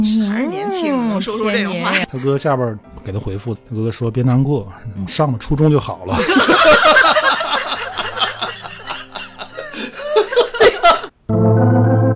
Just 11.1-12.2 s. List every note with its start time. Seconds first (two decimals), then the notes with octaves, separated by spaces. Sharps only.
11.29 A2 F3 A3
11.57 B3
11.84 C4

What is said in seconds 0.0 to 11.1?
还是年轻，能说出这种话。他哥下边给他回复，他哥哥说：“别难过，上了初中就好了。